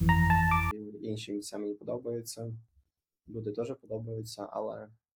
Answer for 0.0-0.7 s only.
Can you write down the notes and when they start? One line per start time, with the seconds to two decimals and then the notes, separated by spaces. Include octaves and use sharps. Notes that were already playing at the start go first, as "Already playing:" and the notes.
Already playing: G1 F2 E3
0.09 A#5
0.30 A5
0.51 D6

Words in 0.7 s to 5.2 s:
інші місця мені подобаються. Люди теж подобаються, але.